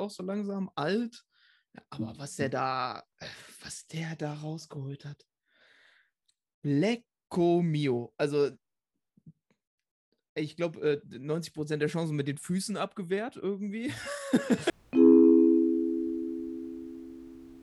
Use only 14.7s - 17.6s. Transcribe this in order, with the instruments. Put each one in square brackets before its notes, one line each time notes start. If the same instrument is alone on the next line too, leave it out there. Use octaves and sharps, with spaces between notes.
[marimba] C4 E4 G#4